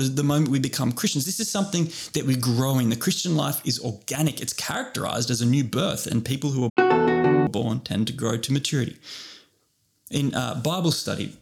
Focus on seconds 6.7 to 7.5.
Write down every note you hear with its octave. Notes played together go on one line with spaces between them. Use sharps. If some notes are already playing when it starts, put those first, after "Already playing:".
F#4
E2 A4
F#4
D3 F#4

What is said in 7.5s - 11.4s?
born tend to grow to maturity. In uh, Bible study,